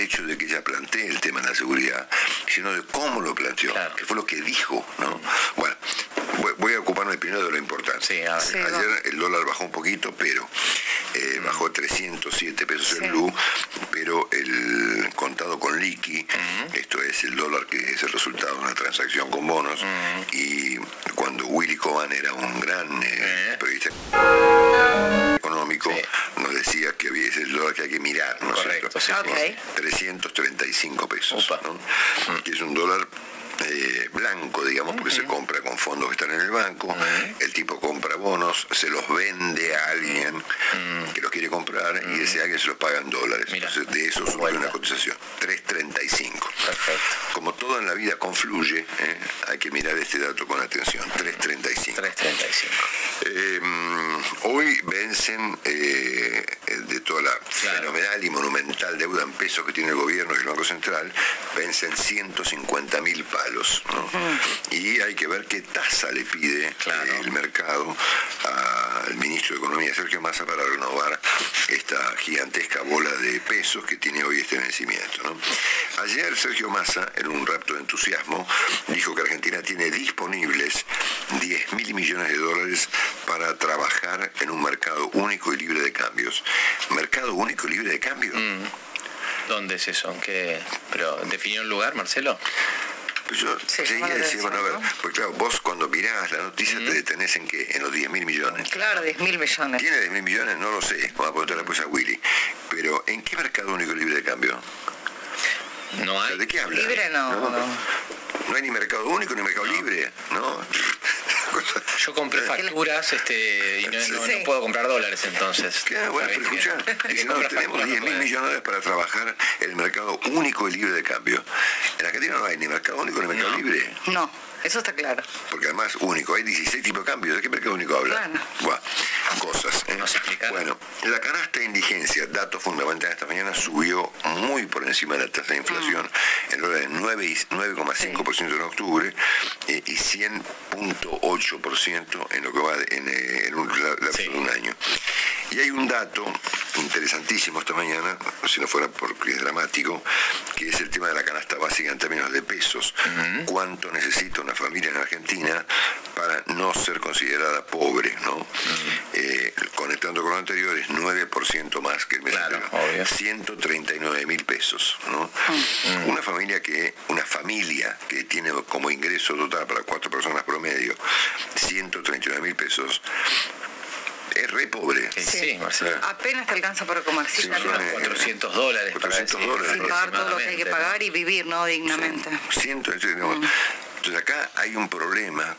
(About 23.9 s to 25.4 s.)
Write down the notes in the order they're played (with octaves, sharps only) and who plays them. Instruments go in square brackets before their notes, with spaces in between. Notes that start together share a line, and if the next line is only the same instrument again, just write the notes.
[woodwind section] A#3 E4 C5 [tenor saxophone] C#4 [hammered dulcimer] G#4 A#4
[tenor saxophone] B3
[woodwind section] G#3 [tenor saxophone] D4
[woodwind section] D4 [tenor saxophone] C#5